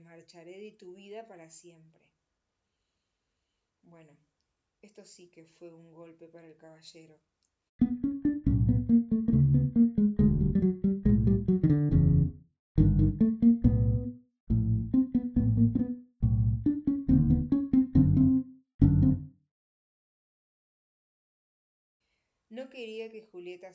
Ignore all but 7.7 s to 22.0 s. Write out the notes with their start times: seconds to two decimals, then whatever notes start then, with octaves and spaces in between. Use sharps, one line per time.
7.81 B3
8.04 C#4
8.25 D4
8.46 B1 C#4
8.50 A2
8.69 B3
8.89 A#3
9.11 A3
9.28 A#3
9.33 D2 C#3 A3
9.54 B3
9.76 A#3
9.98 G#3
10.19 E1 D2 D3 G#3
10.41 G3
10.55 G3
10.62 F#3
10.84 G3
11.05 B1 G#3
11.09 A2
11.27 G3
11.48 F#3
11.63 D#3
11.70 D3
11.91 F#1 E2 C#3
12.78 G#1 G2 D3 D#3
12.99 D#3
13.21 A3
13.42 A#3
13.64 B1 A2 B3
14.50 A#1 A2
14.94 C4
15.15 B3
15.36 A#1 A2 B3
15.57 A#3
15.75 C4
15.79 B3
16.22 B1 A2
16.66 D4
16.87 C#4
17.08 E1 D#2 D3 C4
17.30 B3
17.52 C#4
17.73 C4
17.95 G1 F#2 D3 C4
18.17 C4
18.81 G1 F#2 D3 C#4
19.02 C4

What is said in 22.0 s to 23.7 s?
No quería que Julieta